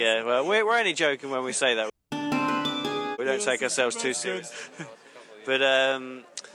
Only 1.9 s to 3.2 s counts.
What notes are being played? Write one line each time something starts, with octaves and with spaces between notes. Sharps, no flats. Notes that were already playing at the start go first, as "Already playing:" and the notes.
D4
C4
B4
D6
G#4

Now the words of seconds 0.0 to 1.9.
Yeah, well, we're, we're only joking when we say that.